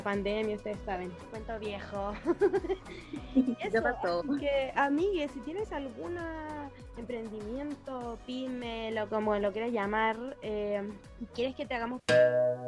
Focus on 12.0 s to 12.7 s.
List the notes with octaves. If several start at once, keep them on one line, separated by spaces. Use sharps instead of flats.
B2